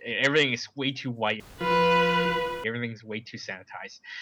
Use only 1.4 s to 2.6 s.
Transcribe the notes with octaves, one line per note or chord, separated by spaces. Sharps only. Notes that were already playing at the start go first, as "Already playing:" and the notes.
F3 F4 B4